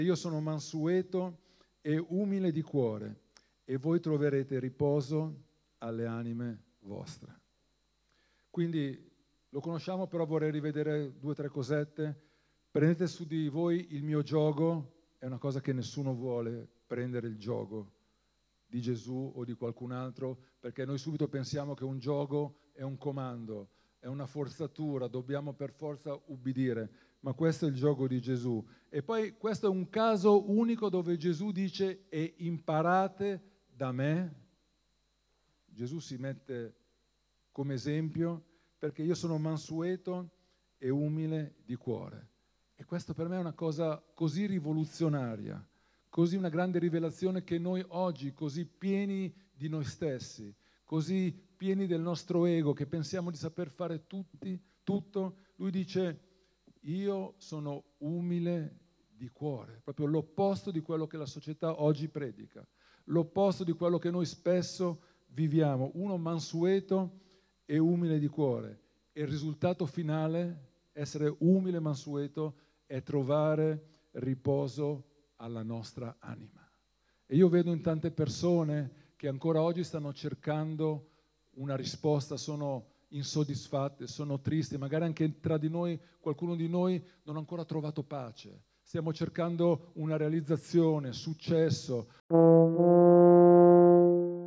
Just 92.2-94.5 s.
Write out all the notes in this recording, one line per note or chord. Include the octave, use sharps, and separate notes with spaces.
E3
F3